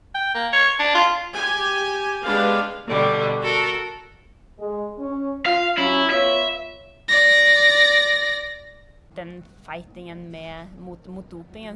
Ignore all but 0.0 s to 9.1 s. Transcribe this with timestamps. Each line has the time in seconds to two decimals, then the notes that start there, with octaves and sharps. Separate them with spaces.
0.15 G5
0.35 A#3
0.53 C#5
0.79 D4
0.95 F4
1.34 G4 G#5
2.24 G#3 B3 D4 G4 B4 F5
2.88 B2 D3 G3
3.41 F#4 A4 A#4
4.59 G#3
4.98 C#4
5.46 F4 F5
5.78 F#3 C#4 E4
6.10 B3 F4 C#5 E5
7.08 D5 A#6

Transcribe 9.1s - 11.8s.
den fightingen med, mot, mot dopingen